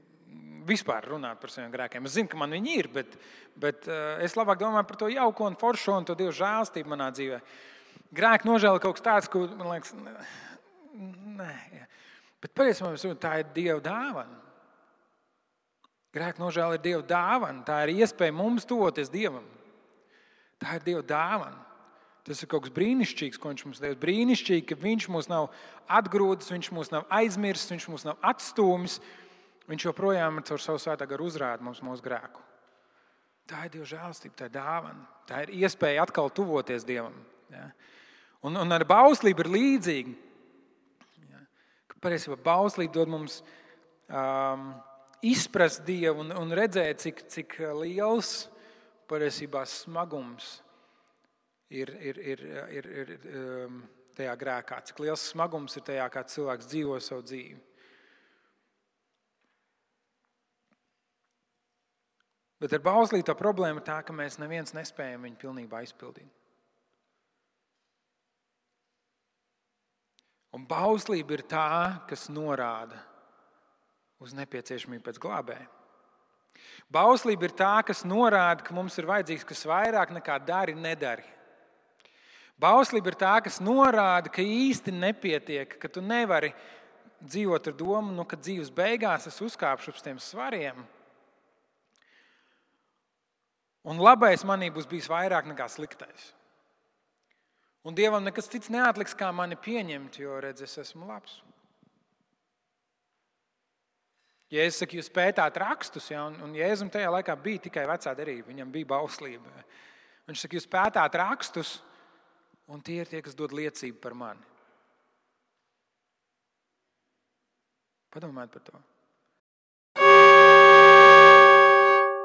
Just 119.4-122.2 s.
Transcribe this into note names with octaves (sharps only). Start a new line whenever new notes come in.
G4 C#5